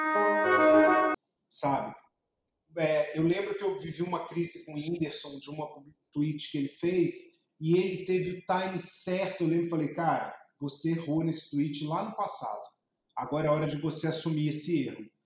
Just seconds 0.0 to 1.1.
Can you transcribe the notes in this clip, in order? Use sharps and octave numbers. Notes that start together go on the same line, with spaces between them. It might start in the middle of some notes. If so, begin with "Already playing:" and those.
Already playing: D#4
G#3
G#2 F#4
D#4
G#3 D#4
D#4
F#4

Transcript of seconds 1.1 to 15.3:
sabe? É, eu lembro que eu vivi uma crise com o Whindersson de uma tweet que ele fez e ele teve o time certo. Eu lembro e falei, cara, você errou nesse tweet lá no passado. Agora é hora de você assumir esse erro.